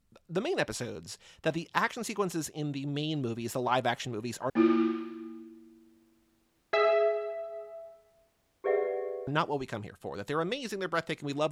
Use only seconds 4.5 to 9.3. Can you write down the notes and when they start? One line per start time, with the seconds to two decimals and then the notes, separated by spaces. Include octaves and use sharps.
4.55 A#3 E4 F4
6.73 G#4 E5
8.64 G4 G#4 B4 D5 E5 F#5